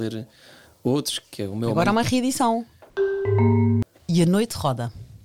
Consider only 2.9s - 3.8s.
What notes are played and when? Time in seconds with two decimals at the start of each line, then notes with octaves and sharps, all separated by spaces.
2.97 G4
3.25 G#2
3.39 A#3